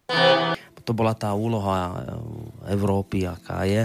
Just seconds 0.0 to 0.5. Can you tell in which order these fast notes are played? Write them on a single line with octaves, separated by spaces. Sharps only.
B3 E3 C3